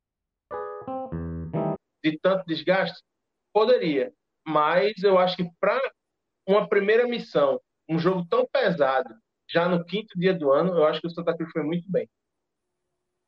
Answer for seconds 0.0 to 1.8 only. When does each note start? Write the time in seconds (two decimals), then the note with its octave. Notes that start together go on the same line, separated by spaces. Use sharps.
0.51 G#4 B4 D5
0.88 C4
1.12 E2
1.54 D#3 E3 G3 A3 D#4 E4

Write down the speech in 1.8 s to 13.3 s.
de tanto desgaste? Poderia. Mas eu acho que para uma primeira missão, um jogo tão pesado, já no quinto dia do ano, eu acho que o Santa Cruz foi muito bem.